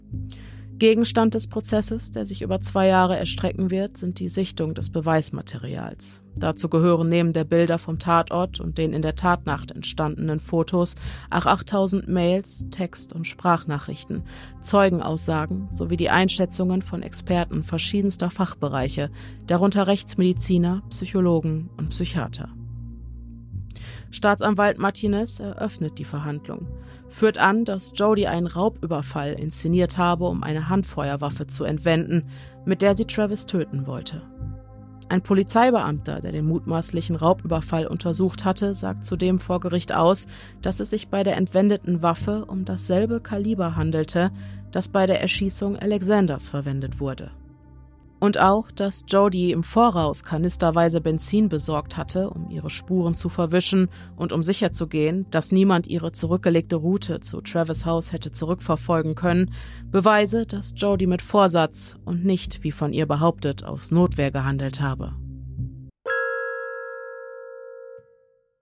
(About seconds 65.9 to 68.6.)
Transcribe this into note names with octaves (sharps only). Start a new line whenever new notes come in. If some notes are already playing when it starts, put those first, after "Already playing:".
A#4 C5 E6 F6 G#6